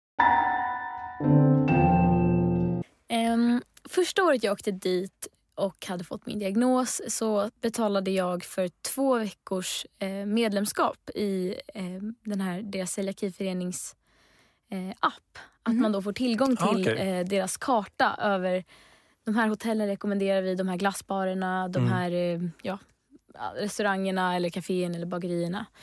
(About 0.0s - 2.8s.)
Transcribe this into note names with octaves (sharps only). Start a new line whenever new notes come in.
F#5 G5 A#5 B5 A6 A#6
D3 C4
E1 F3 G5 E7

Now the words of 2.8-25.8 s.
Ehm, första året jag åkte dit och hade fått min diagnos så betalade jag för två veckors eh, medlemskap i eh, den här deras celiakiförenings eh, app. Att man då får tillgång Ah, till okej. eh, deras karta över de här hotellen rekommenderar vi, de här glassbarerna, de Mm. här eh, ja, restaurangerna eller kaféerna eller bagerierna.